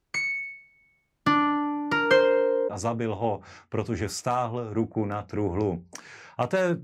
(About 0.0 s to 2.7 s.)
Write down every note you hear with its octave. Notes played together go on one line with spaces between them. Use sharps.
C#7
D4
A#4
C5